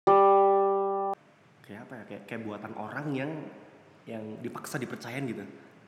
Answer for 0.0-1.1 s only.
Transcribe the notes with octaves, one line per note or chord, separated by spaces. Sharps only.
G3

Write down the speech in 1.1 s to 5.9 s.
kayak apa ya kayak kayak buatan orang yang yang dipaksa dipercayain gitu.